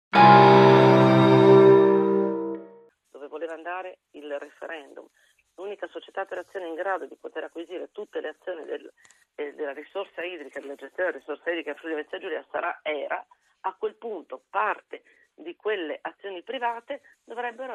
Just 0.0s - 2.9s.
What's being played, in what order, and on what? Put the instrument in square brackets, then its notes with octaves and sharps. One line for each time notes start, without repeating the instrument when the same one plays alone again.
[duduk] C3 [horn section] G3 [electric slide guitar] E4 A#4 C#5 [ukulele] F4 G#5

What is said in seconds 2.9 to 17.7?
dove voleva andare il referendum. L'unica società per azioni in grado di poter acquisire tutte le azioni del, eh, della risorsa idrica, della gestione della risorsa idrica in Friuli Venezia Giulia sarà ERA, a quel punto parte di quelle azioni private dovrebbero